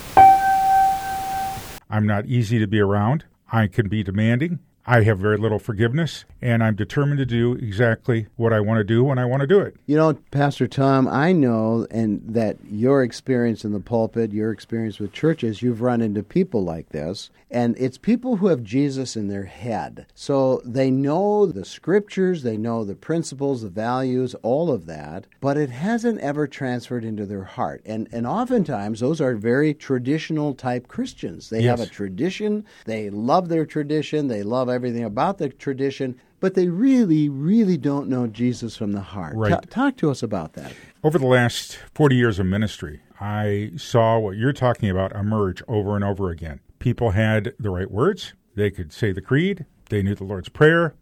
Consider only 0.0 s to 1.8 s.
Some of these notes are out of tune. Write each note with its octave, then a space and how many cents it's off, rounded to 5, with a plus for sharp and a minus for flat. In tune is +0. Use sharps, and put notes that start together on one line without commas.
G5 -25